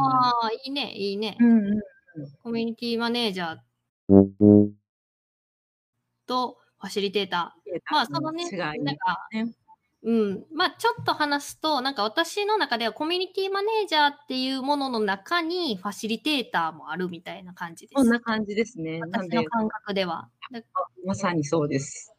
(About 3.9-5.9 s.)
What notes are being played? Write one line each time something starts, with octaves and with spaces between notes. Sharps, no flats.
G2
G#2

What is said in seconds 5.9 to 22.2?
とファシリテーター。まあ、そのね、違いなんか、ねうん。まあ、ちょっと話すと、なんか私の中ではコミュニティマネージャーっていうものの中にファシリテーターもあるみたいな感じです。そんな感じですね。私の、感覚では。だまさにそうです。